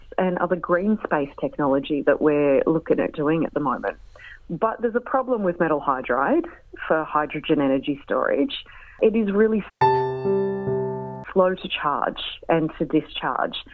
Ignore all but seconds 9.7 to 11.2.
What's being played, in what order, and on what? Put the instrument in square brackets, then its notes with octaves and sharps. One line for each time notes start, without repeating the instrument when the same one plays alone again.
[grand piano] C3 A5
G3
C3